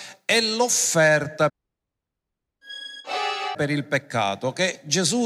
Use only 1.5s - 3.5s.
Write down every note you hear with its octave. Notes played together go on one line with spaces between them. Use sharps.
G#6
G4 G#4 D5 F#5 G5 E6